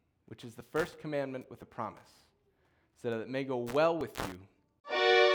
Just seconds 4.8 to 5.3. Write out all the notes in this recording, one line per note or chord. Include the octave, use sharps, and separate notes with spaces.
F#4 A#4 D5